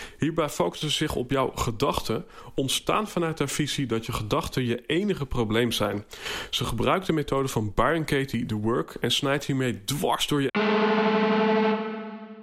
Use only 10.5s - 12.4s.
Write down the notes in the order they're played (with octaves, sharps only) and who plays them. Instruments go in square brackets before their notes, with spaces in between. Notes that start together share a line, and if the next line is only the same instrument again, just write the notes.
[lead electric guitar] G#3 A3